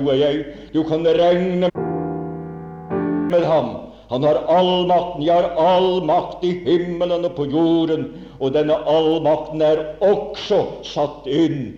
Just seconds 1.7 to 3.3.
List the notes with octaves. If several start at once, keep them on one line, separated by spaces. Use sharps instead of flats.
E2 D3 G3 A#3 F4
F2 D3 A3 D4 G4